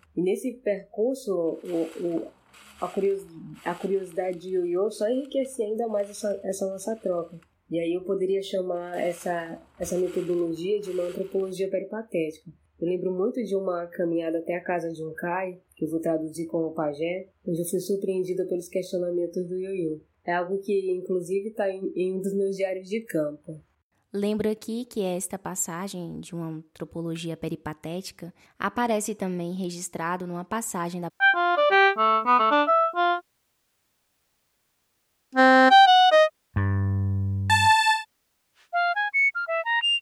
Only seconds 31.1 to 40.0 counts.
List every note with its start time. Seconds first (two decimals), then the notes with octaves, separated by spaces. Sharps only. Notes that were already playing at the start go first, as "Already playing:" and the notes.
31.21 G5
31.35 F4
31.57 D5
31.71 G4
31.97 A3
32.26 B3
32.39 A3
32.51 D4
32.67 E5
32.96 F4
35.35 C4
35.71 G5
35.87 F#5
36.11 D#5
36.56 G2
37.50 A5
38.73 F5
38.95 G#5
39.14 C#7
39.35 F6
39.48 E5
39.65 A#5
39.82 F7